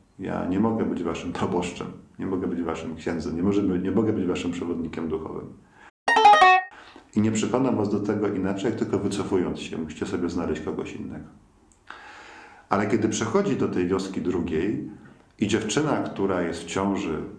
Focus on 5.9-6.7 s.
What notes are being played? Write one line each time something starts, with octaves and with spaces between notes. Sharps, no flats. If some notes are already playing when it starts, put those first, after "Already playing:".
A#5
A4
G#4
D#5
F#4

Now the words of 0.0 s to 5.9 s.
Ja nie mogę być waszym proboszczem, nie mogę być waszym księdzem, nie, może nie mogę być waszym przewodnikiem duchowym.